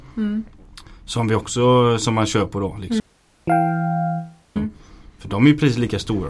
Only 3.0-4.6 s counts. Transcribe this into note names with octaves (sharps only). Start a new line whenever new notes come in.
E3 F5 G5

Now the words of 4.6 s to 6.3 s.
Mm. För de är ju precis lika stora.